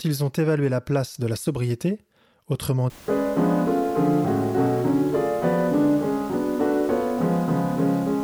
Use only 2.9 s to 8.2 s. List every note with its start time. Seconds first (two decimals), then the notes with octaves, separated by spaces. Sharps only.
3.08 G#3 C#4 G#4 B4 D5
3.36 F3 G#3 B3 D4
3.67 A3 C#4 F4
3.95 D3 F3 A3 F4 G#4
4.24 A2 G#3 C#4 F#4
4.54 B2 F#3 A3 C#4 F#4
4.84 D3 F#3 C#4
5.12 A3 F4 G#4 D5
5.42 F3 B3 F#4 B4 D5
5.71 D3 G#3 D4
6.01 G#3 C#4 G#4
6.29 F#3 B3 D4
6.60 A3 D4 F#4 B4
6.89 B3 F4 A4 C#5
7.17 F3 G#3 B3
7.47 C#3 F3 G#3 B3
7.77 C#3 F3 G#3 C#4
8.06 G#3 C#4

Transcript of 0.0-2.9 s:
ils ont évalué la place de la sobriété, autrement